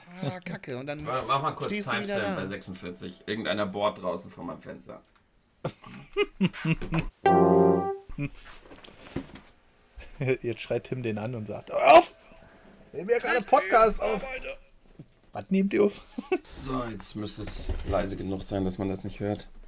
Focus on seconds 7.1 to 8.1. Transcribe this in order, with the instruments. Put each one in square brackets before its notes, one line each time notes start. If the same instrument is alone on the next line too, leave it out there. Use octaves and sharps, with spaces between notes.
[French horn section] F#2 F3 [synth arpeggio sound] G4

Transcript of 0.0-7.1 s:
Ah, kacke. Und dann Mach mal kurz Timestamp bei 46. Irgendeiner bohrt draußen vor meinem Fenster.